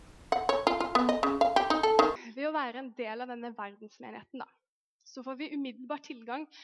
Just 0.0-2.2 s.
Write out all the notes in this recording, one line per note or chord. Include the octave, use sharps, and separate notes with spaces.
F#5
C#5
F4
F4
B3
D#5
C#3
F5
G4
D#4
A4
D#3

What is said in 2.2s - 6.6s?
ved å være en del av denne verdensmenigheten, da, så får vi umiddelbart tilgang